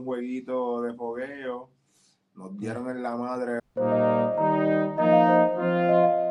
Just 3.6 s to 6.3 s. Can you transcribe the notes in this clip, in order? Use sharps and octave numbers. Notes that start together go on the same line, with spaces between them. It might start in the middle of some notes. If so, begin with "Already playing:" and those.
A#2 G3 A#3 D#4 C5
D#5
D#3 G3 D#4 A#5
F3 A#3 D#4 D#5
F5
C5
F3 C4 F4
D#5
F5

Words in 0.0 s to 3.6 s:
un jueguito de fogueo. Nos dieron en la madre